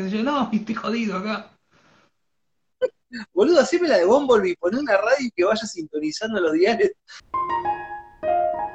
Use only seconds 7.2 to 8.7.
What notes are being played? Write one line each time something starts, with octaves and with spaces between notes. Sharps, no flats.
C6
A#5
G#5
D#5
F5
A#5
G#5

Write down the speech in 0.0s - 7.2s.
¿Qué sé yo? No, estoy jodido acá. Boludo, haceme la de Bumblebee, poné una radio y que vaya sintonizando los diarios.